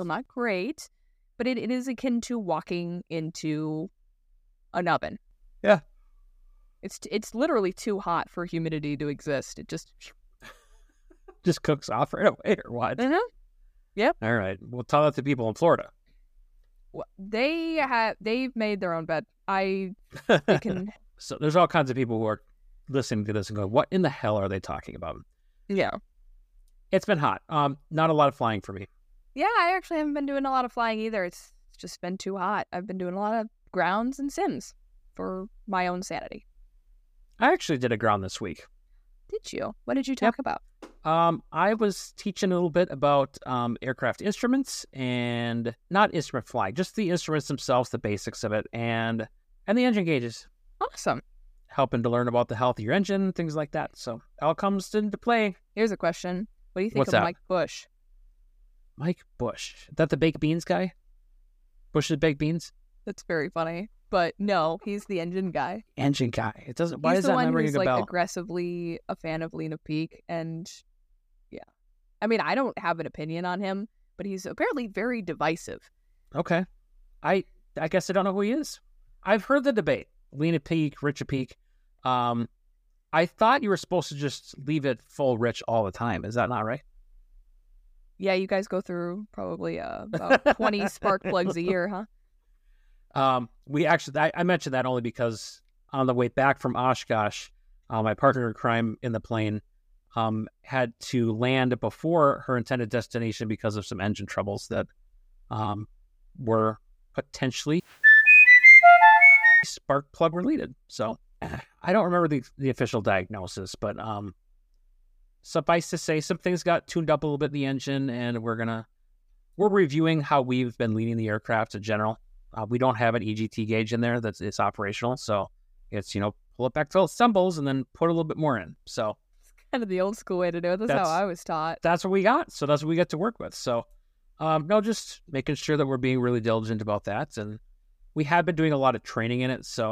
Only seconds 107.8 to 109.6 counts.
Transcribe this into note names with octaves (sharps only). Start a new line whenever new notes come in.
A6
D#7
B6
C7
F5
A5
C#7
A#6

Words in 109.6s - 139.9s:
spark plug related. So I don't remember the, the official diagnosis, but um, suffice to say, some things got tuned up a little bit in the engine, and we're gonna we're reviewing how we've been leading the aircraft in general. Uh, we don't have an EGT gauge in there that's it's operational, so it's you know pull it back till it stumbles and then put a little bit more in. So it's Kind of the old school way to do it. That's, That's- how I was taught. that's what we got. So that's what we get to work with. So um, no, just making sure that we're being really diligent about that, and we have been doing a lot of training in it. So